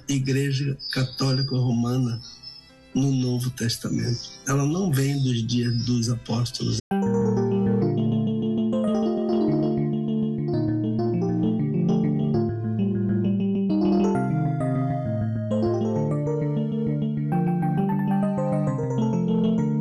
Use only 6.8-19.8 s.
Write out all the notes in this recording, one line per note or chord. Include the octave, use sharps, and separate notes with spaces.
G3 G5
A#4
A#2
A#4
A#2 A4
A#2 G4
G3
A#2
D3 F4
A3
A3
A3
A3
A3
A3 C5
D#5
A3
G4
A3 F4
A3
F4
A3
D#4
D3 F4
A3 F4
D3
A3
A3
A3
D3
F4
A#2 D#4
A#2
A3
A#2 F4
F3
G4
A#2
A3
D3
F3
A3 G4
D3
A3
A2 F4
A2
A2
G3
A2
A2
G3
G3
G3
G3 D#4
F4
G3
F4
G3 A4
C3 F5
D#3
C3
C3 D#5
C3
C3
A2
A2
A2
A3 C5
F4
A2
G4
A3 A4
D3 A4
D3 D5
D3 A#4
D3
A3
A3
D3
A3
D3
F3 G5
F3 G5
D3 G5
G3 G5
A5
D3
A5
G3 G5
G3 D#5
D3 C5
D3 D#5
C3 C5
A#4
C3
A#4
A3 A4
F3 A4
A3
A3
D3 A#4